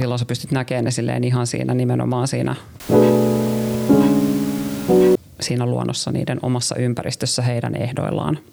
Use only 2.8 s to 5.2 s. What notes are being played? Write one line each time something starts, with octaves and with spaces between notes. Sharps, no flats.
B2 A3 D4 G#4 B4
D3 G#3 C#4
F#3 B3 D4 F#4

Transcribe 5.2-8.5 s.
siinä luonnossa niiden omassa ympäristössä heidän ehdoillaan.